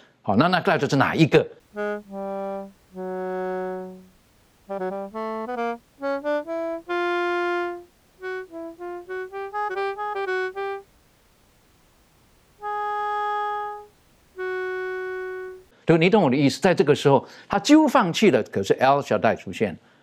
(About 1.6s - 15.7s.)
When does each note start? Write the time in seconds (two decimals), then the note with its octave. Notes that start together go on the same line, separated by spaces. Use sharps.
1.75 G#3
2.05 G3
2.92 F#3
4.69 G3
4.79 F#3
4.91 G3
5.13 A3
5.48 B3
5.56 A#3
6.01 C#4
6.23 D4
6.45 E4
6.89 F4
8.20 F#4
8.50 E4
8.79 F4
9.08 F#4
9.31 G4
9.53 G#4
9.70 F#4
9.75 G4
9.97 G#4
10.15 G4
10.27 F#4
10.56 G4
12.61 G#4
14.37 F#4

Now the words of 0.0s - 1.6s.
好，那那到底是哪一个？